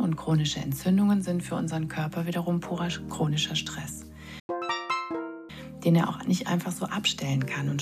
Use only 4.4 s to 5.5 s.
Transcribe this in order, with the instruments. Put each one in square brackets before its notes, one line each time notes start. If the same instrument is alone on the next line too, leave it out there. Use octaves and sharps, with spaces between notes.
[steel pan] F4 C5
E6
A#5 D6
C6 E6
E4 A#4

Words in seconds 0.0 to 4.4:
und chronische Entzündungen sind für unseren Körper wiederum purer chronischer Stress,